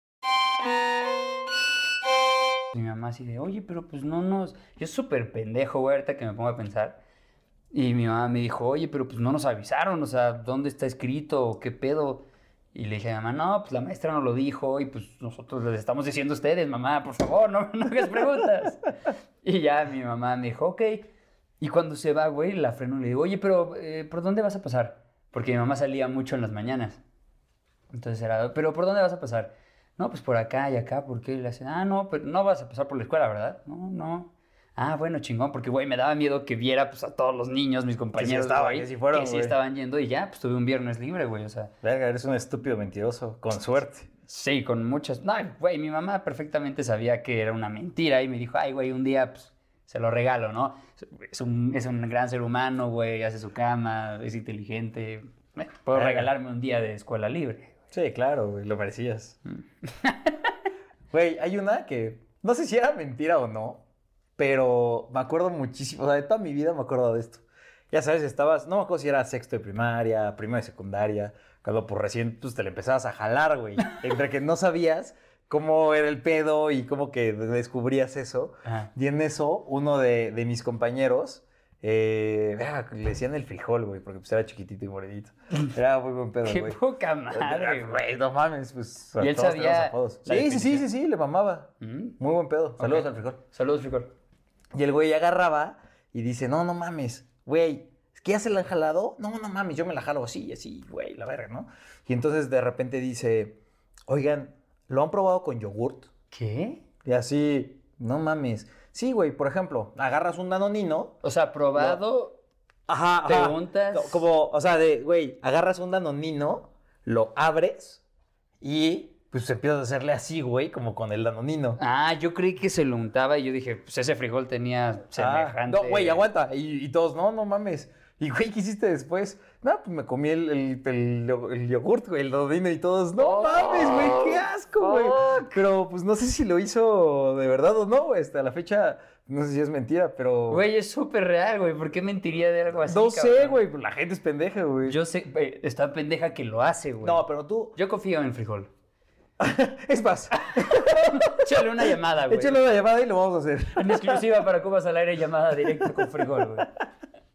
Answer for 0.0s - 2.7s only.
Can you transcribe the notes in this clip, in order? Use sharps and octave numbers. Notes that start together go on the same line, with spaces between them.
G5 C6
B3 A#5
C5
F#6 E7
C5 G5